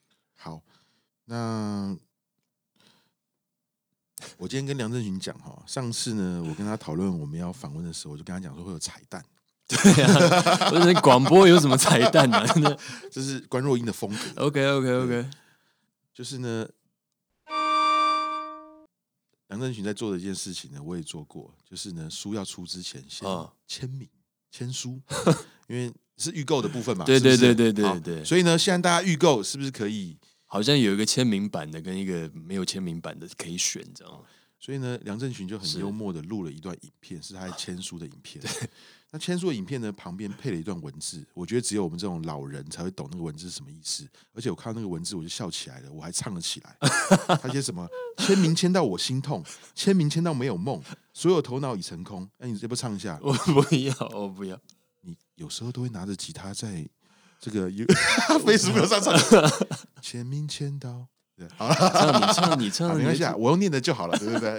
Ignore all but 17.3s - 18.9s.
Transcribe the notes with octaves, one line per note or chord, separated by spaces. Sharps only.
D#4 D6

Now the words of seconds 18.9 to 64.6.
梁振群在做的一件事情呢，我也做过，就是呢，书要出之前先签名签书，因为是预购的部分嘛。对对对对对对。所以呢，现在大家预购是不是可以？好像有一个签名版的跟一个没有签名版的可以选，这样。所以呢，梁振群就很幽默的录了一段影片，是，是他签书的影片。那签书的影片呢，旁边配了一段文字，我觉得只有我们这种老人才会懂那个文字是什么意思。而且我看到那个文字，我就笑起来了，我还唱了起来。他写什么？签名签到我心痛，签名签到没有梦，所有头脑已成空。那你要不唱一下？我不要，我不要。你有时候都会拿着吉他在这个有 Facebook 上唱，签名签到。对， 好了，你唱，你唱，没关系啊，我用念的就好了，对不对？